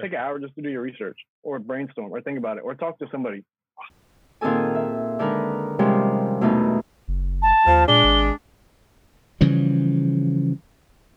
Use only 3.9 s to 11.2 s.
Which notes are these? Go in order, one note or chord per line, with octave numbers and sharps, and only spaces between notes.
A#2 D#3 C4 G#4 A4 G#5
E5
D3 D#3 G#3 D#4 A#4 B4
C3 D#3 F3 G3 G#3 C#4
E2 B2 D#3 A3 D#4
F#1
A5
D#2 F3
A#2 G#3 D4 G7
G#1
C#3 E3 F3 G3